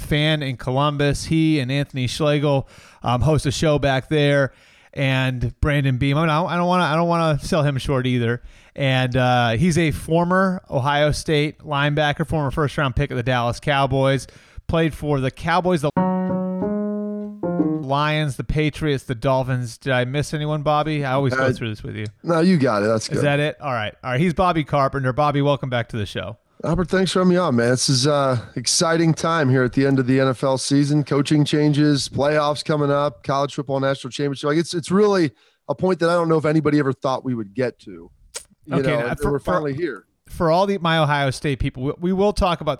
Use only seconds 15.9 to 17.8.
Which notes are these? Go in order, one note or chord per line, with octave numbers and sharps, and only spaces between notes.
F#3
F#3
G#3
F3
D#3